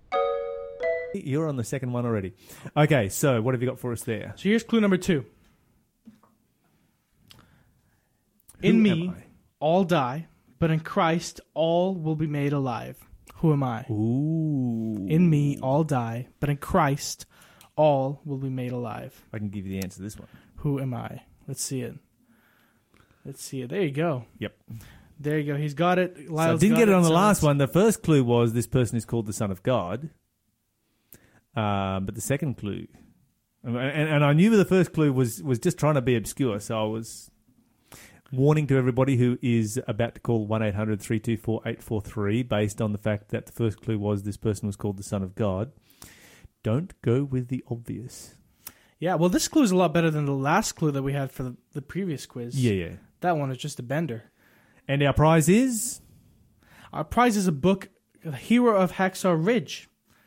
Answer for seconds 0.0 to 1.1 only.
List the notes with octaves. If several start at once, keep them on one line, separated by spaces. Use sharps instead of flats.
A#4 C#5 F#5 D#6
B4 E5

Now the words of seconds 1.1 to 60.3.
You're on the second one already. Okay, so what have you got for us there? So here's clue number two. In am me, all die, but in Christ, all will be made alive. Who am I? Ooh. In me, all die, but in Christ, all will be made alive. I can give you the answer to this one. Who am I? Let's see it. Let's see it. There you go. Yep. There you go. He's got it. So I didn't get it on the last one. The first clue was this person is called the Son of God. Um, but the second clue, and, and, I knew the first clue was, was just trying to be obscure. So I was warning to everybody who is about to call 1 800 324 843 based on the fact that the first clue was this person was called the Son of God. Don't go with the obvious. Yeah, well, this clue is a lot better than the last clue that we had for the, the previous quiz. Yeah, yeah. That one is just a bender. And our prize is? Our prize is a book, The Hero of Hacksaw Ridge.